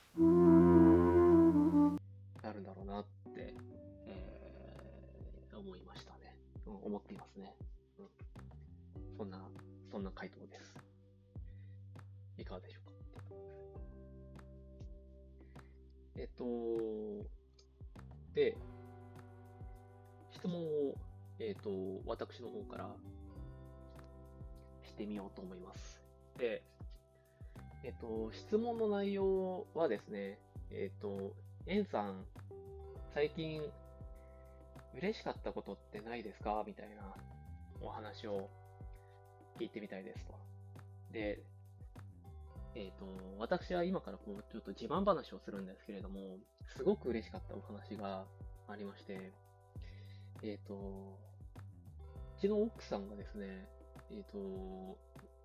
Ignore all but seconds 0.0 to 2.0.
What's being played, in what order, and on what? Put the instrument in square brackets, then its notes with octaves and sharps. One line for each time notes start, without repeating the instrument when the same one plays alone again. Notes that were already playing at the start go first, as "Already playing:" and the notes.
[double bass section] F2 [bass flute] E4
[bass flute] F4
E4
F4
E4
F4
F4
E4
D4
E4
D4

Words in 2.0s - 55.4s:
なるんだろうなって、えー、思いましたね。うん、思っていますね。うん。そんな、そんな回答です。いかがでしょうか？えっと、で、質問を、えっと、私の方からしてみようと思います。で、えっと、質問の内容はですね、えっと、エンさん、最近、嬉しかったことってないですか？みたいなお話を聞いてみたいですと。で、えっ、と、私は今からこう、ちょっと自慢話をするんですけれども、すごく嬉しかったお話がありまして、えっ、と、うちの奥さんがですね、えっ、ー、と、